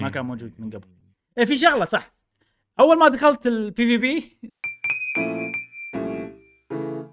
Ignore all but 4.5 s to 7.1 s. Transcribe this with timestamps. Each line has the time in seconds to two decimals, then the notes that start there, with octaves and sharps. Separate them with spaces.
4.64 D7
4.84 D7
4.90 D#7
5.15 A#2 F3 A3 C#4 E4 D7
5.54 D7
5.93 C2 A#2 F3 A3 C#4
6.70 C#3 E3 A3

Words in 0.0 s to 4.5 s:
ما كان موجود من قبل. إيه في شغلة صح أول ما دخلت ال PvP